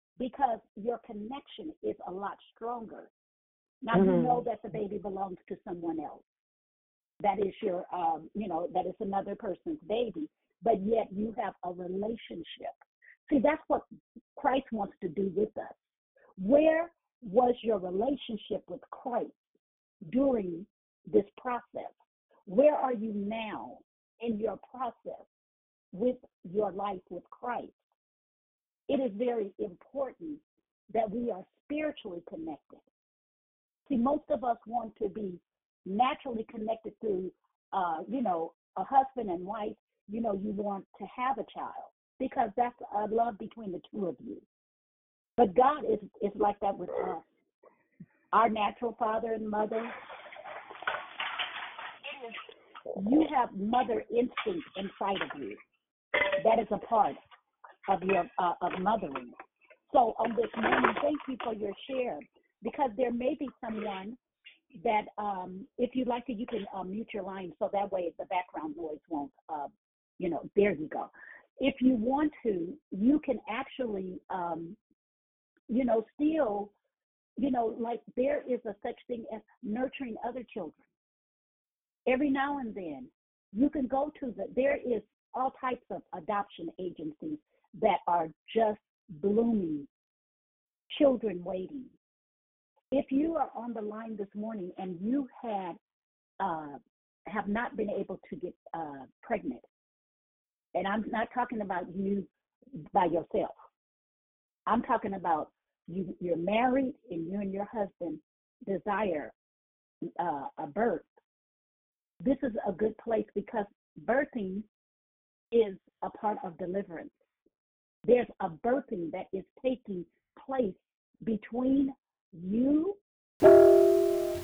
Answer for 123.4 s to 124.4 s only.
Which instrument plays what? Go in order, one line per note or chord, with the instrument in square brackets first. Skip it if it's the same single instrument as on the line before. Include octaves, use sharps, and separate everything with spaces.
[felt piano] F4 G4 D#5 E5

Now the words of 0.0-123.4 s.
because your connection is a lot stronger. Now you Mhm. know that the baby belongs to someone else. That is your, um, you know, that is another person's baby, but yet you have a relationship. See, that's what Christ wants to do with us. Where was your relationship with Christ during this process? Where are you now in your process with your life with Christ? It is very important that we are spiritually connected. See, most of us want to be naturally connected through, uh, you know, a husband and wife. You know, you want to have a child because that's a love between the two of you. But God is is like that with us. Our natural father and mother. You have mother instinct inside of you. That is a part of your uh, of mothering. So on this morning, thank you for your share because there may be someone that um, if you'd like to, you can uh, mute your line so that way the background noise won't. Uh, you know, there you go. If you want to, you can actually, um, you know, still, you know, like there is a such thing as nurturing other children. Every now and then, you can go to the. There is all types of adoption agencies that are just blooming children waiting. If you are on the line this morning and you had uh, have not been able to get uh, pregnant, and I'm not talking about you by yourself. I'm talking about you. You're married and you and your husband desire uh, a birth. This is a good place because birthing is a part of deliverance. There's a birthing that is taking place between you